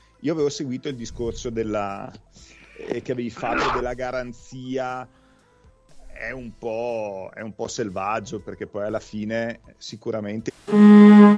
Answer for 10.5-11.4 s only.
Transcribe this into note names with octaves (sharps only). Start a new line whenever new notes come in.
G#3